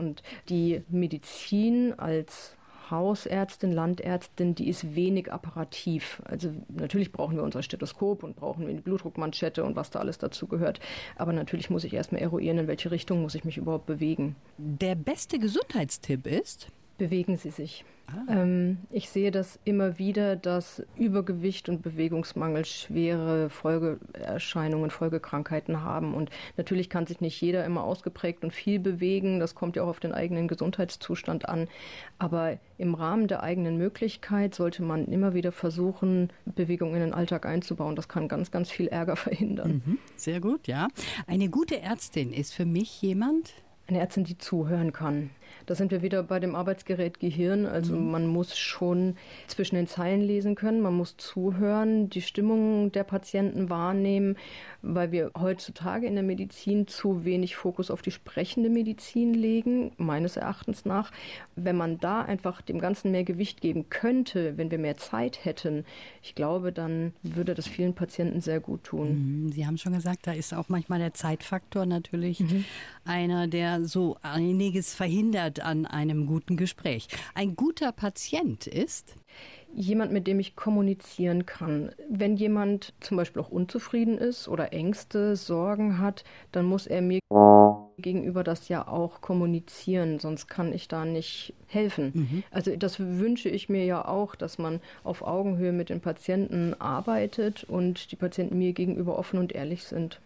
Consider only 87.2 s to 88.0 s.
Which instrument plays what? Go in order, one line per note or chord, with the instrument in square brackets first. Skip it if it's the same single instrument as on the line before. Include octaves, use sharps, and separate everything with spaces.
[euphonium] G#2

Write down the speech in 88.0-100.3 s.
gegenüber das ja auch kommunizieren, sonst kann ich da nicht helfen. Mhm. Also das wünsche ich mir ja auch, dass man auf Augenhöhe mit den Patienten arbeitet und die Patienten mir gegenüber offen und ehrlich sind.